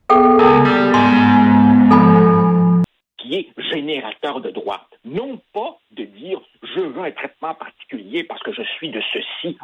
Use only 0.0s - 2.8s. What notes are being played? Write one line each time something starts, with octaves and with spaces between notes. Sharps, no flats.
B3 G#4 A4 G5
C#2 B3 A#4
G3
G#2 C6
F3 A4 G#5 B5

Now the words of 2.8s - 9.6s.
qui est générateur de droits. Non pas de dire je veux un traitement particulier parce que je suis de ceci